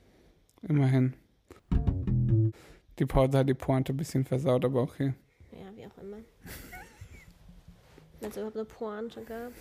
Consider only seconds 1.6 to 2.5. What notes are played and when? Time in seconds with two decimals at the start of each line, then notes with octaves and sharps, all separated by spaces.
1.72 D3 A#3
1.87 F#2
2.07 E1
2.29 A2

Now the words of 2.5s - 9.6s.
Die Pause hat die Pointe ein bisschen versaut, aber okay. Ja, wie auch immer. Wenn es überhaupt eine Pointe gab.